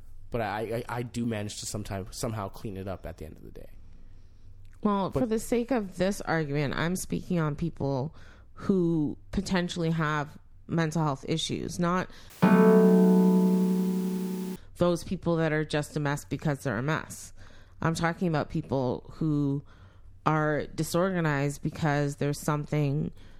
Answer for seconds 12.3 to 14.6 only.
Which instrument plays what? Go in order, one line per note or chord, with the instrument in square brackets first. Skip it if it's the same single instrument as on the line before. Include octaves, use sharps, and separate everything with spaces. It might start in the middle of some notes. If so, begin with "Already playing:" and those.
[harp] F#3 G3 A3 B3 D#4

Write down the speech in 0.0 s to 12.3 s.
but I, I, I do manage to sometimes somehow clean it up at the end of the day. Well, for the sake of this argument, I'm speaking on people who potentially have mental health issues, not